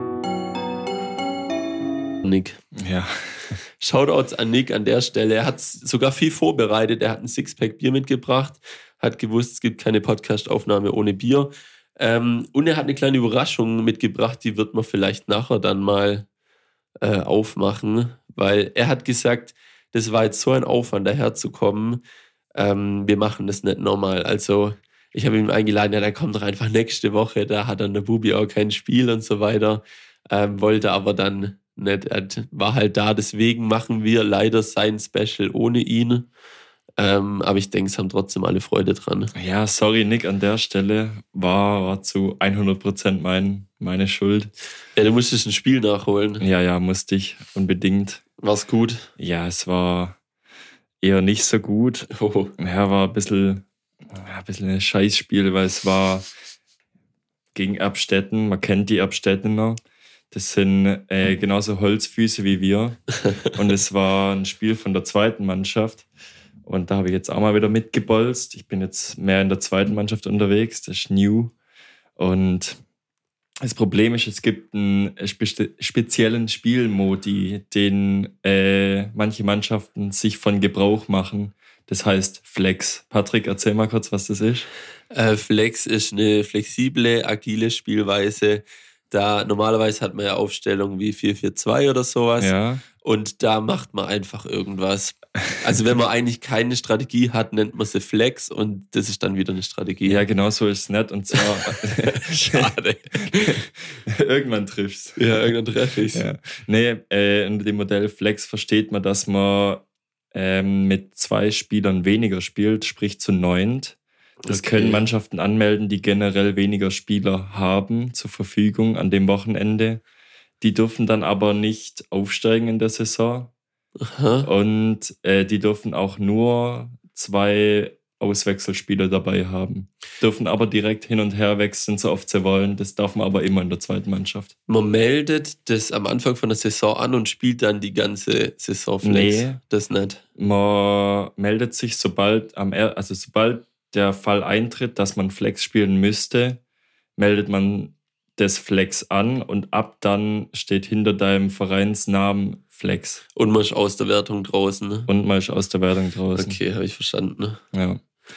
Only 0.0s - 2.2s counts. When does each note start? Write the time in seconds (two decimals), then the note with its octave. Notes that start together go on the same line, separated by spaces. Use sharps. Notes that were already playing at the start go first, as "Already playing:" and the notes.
Already playing: B2 E4
0.23 F#3 G5
0.55 B3 A#5
0.86 G3 G5
1.18 C#4 G5
1.49 E4 E5
1.80 C#3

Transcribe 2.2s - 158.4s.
Nick. Ja. Shoutouts an Nick an der Stelle. Er hat sogar viel vorbereitet. Er hat ein Sixpack Bier mitgebracht, hat gewusst, es gibt keine Podcast-Aufnahme ohne Bier. Ähm, und er hat eine kleine Überraschung mitgebracht, die wird man vielleicht nachher dann mal äh, aufmachen, weil er hat gesagt, das war jetzt so ein Aufwand, daherzukommen. Ähm, wir machen das nicht normal. Also ich habe ihn eingeladen, ja, dann kommt doch einfach nächste Woche, da hat dann der Bubi auch kein Spiel und so weiter. Ähm, wollte aber dann nicht, er war halt da, deswegen machen wir leider sein Special ohne ihn. Ähm, aber ich denke, es haben trotzdem alle Freude dran. Ja, sorry, Nick, an der Stelle war, war zu 100% mein, meine Schuld. Ja, du musstest ein Spiel nachholen. Ja, ja, musste ich unbedingt. War's gut? Ja, es war eher nicht so gut. Oh. Ja, war ein bisschen, ein bisschen ein Scheißspiel, weil es war gegen Erbstetten. Man kennt die Erbstettener. Das sind äh, genauso Holzfüße wie wir. Und es war ein Spiel von der zweiten Mannschaft. Und da habe ich jetzt auch mal wieder mitgebolzt. Ich bin jetzt mehr in der zweiten Mannschaft unterwegs. Das ist New. Und das Problem ist, es gibt einen spe speziellen Spielmodi, den äh, manche Mannschaften sich von Gebrauch machen. Das heißt Flex. Patrick, erzähl mal kurz, was das ist. Äh, Flex ist eine flexible, agile Spielweise. Da normalerweise hat man ja Aufstellungen wie 4-4-2 oder sowas. Ja. Und da macht man einfach irgendwas. Also wenn man eigentlich keine Strategie hat, nennt man sie Flex und das ist dann wieder eine Strategie. Ja, genau so ist es nicht. Und zwar. Schade. Irgendwann triffst. Ja, irgendwann treffe ich's. Ja. Nee, äh, in dem Modell Flex versteht man, dass man ähm, mit zwei Spielern weniger spielt, sprich zu neunt. Das Okay. können Mannschaften anmelden, die generell weniger Spieler haben zur Verfügung an dem Wochenende. Die dürfen dann aber nicht aufsteigen in der Saison. Aha. Und äh, die dürfen auch nur zwei Auswechselspieler dabei haben. Dürfen aber direkt hin und her wechseln, so oft sie wollen. Das darf man aber immer in der zweiten Mannschaft. Man meldet das am Anfang von der Saison an und spielt dann die ganze Saison Flex. Nee. Das nicht. Man meldet sich, sobald am also sobald der Fall eintritt, dass man Flex spielen müsste, meldet man das Flex an und ab dann steht hinter deinem Vereinsnamen Flex Und man ist aus der Wertung draußen. Ne? und man ist aus der Wertung draußen. Okay, habe ich verstanden. Ne? Ja.